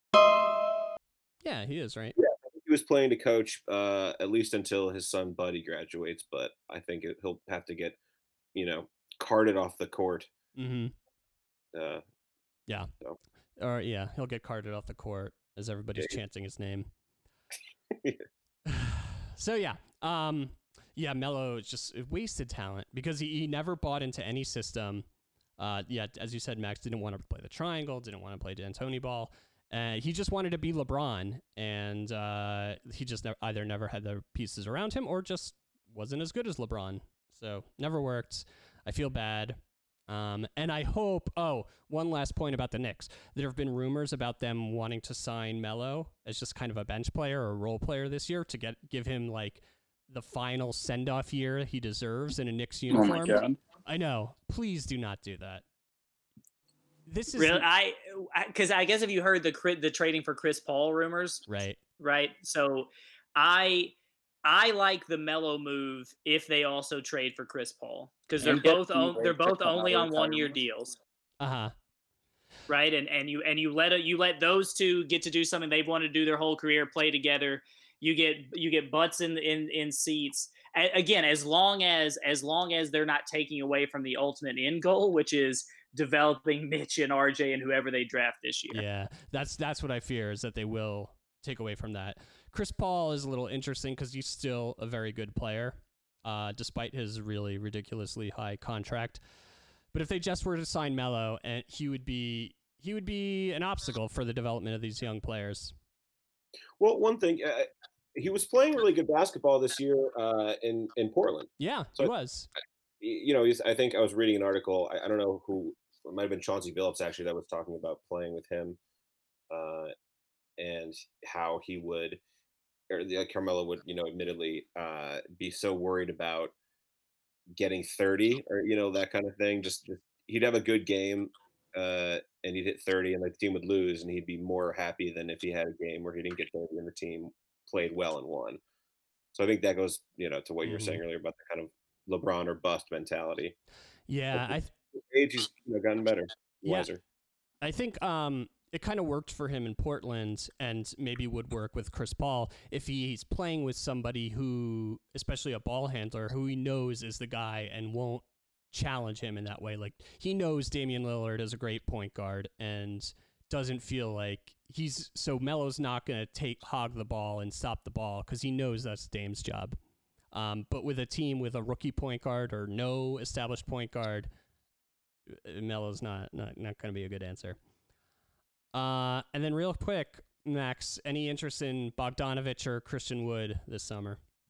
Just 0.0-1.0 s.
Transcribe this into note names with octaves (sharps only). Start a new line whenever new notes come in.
D#5 E5 C6